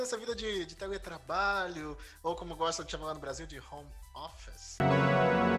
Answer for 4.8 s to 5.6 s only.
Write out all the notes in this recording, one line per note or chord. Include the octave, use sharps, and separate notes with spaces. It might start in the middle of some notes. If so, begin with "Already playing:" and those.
Already playing: F2 C#3 F#3 A#3 E5 F#5
B4 C#5